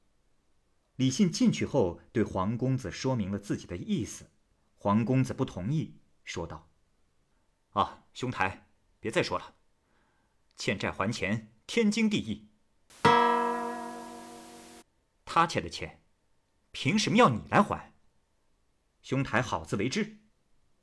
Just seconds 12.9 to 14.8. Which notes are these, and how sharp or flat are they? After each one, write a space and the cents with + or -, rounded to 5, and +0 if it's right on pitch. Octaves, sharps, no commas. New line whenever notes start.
F#3 +0 A#3 +30 E4 +0